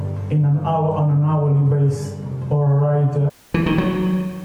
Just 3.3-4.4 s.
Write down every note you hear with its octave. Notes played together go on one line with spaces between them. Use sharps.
E3
D#3
F#3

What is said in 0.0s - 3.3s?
in an hour on an hourly base or a rider